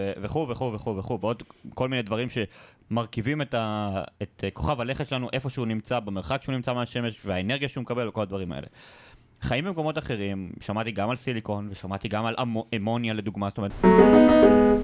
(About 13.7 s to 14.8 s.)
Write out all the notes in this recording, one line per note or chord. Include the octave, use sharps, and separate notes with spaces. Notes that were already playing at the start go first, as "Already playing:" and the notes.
F#3 A3
G#3 B3
B3 D#4
B3 D#4
G#3 B3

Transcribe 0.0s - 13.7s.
וכו' וכו' וכו' וכו', ועוד כל מיני דברים שמרכיבים את, ה- את כוכב הלכת שלנו, איפה שהוא נמצא, במרחק שהוא נמצא מהשמש, והאנרגיה שהוא מקבל, וכל הדברים האלה. חיים במקומות אחרים, שמעתי גם על סיליקון, ושמעתי גם על אמו, אמוניה לדוגמה, זאת אומרת